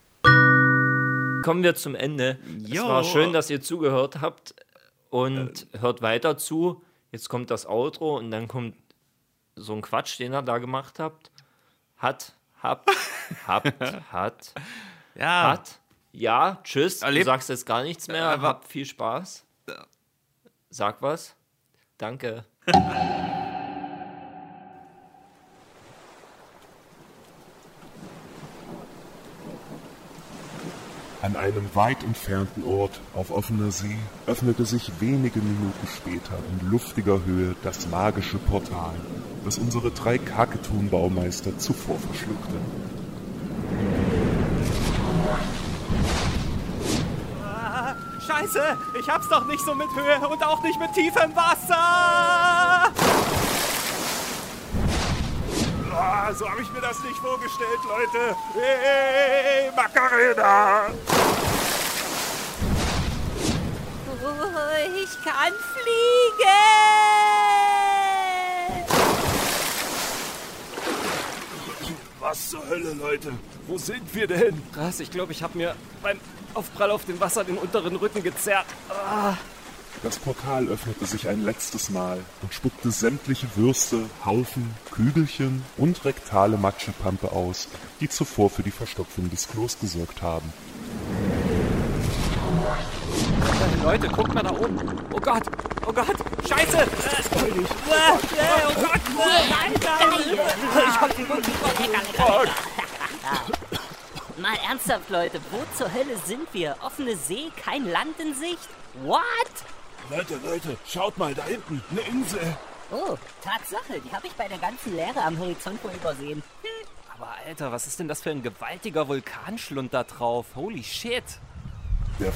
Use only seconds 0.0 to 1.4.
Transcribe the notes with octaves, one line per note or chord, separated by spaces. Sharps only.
C3 D#4 B4 D6 F#6 A#6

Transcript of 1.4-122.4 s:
kommen wir zum Ende. Es Jo. war schön, dass ihr zugehört habt und hört weiter zu. Jetzt kommt das Outro und dann kommt so ein Quatsch, den ihr da gemacht habt. Hat, habt, habt, hat, Ja. hat. Ja, tschüss. Erlebt- Du sagst jetzt gar nichts mehr. aber- Habt viel Spaß. Sag was. Danke. An einem weit entfernten Ort auf offener See öffnete sich wenige Minuten später in luftiger Höhe das magische Portal, das unsere drei Kaketun-Baumeister zuvor verschluckten. Scheiße, ich hab's doch nicht so mit Höhe und auch nicht mit tiefem Wasser! Ah, so habe ich mir das nicht vorgestellt, Leute. Hey, Macarena! Oh, ich kann fliegen! Was zur Hölle, Leute? Wo sind wir denn? Krass, ich glaube, ich habe mir beim Aufprall auf dem Wasser den unteren Rücken gezerrt. Das Portal öffnete sich ein letztes Mal und spuckte sämtliche Würste, Haufen, Kügelchen und rektale Matschepampe aus, die zuvor für die Verstopfung des Klos gesorgt haben. Leute, guckt mal da oben. Oh Gott, oh Gott, Scheiße! Äh, äh, oh Gott, äh, ich hab den Mund Mal ernsthaft, Leute, wo zur Hölle sind wir? Offene See, kein Land in Sicht? What? Leute, Leute, schaut mal, da hinten, eine Insel. Oh, Tatsache, die habe ich bei der ganzen Leere am Horizont wohl übersehen. Aber Alter, was ist denn das für ein gewaltiger Vulkanschlund da drauf? Holy shit! Der